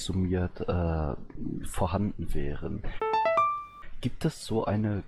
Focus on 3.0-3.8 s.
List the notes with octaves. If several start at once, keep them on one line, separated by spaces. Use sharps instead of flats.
A4
A5
E5
D6